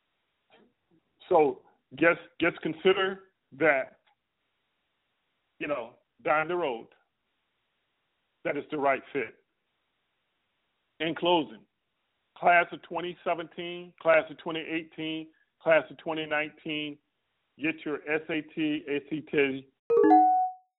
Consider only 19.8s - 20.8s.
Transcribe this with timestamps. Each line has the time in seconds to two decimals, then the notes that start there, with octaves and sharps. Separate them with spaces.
19.90 A#4
19.97 G#4
20.04 D#4
20.10 F#5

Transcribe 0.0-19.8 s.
So just just consider that, you know, down the road, that is the right fit. In closing, class of 2017, class of 2018, class of 2019, get your SAT, ACT